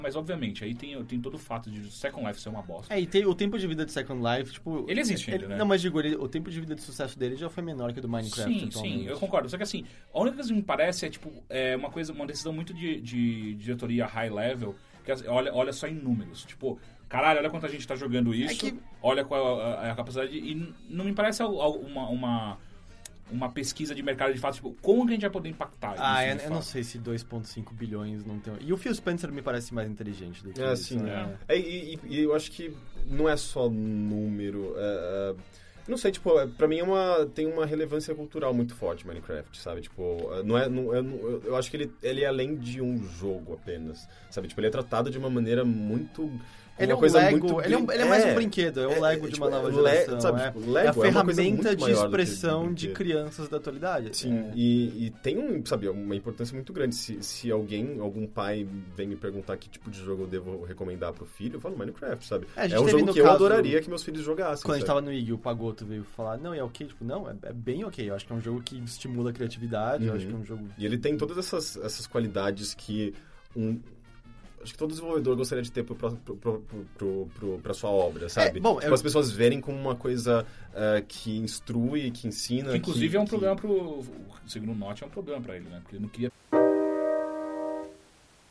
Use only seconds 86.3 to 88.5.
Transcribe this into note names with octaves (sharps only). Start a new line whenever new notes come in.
D#4 G4 B4 D5 D#5